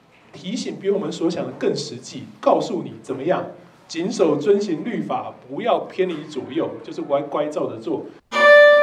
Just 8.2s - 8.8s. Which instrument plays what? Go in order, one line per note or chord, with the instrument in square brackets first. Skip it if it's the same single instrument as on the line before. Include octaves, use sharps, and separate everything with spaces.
[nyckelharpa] D5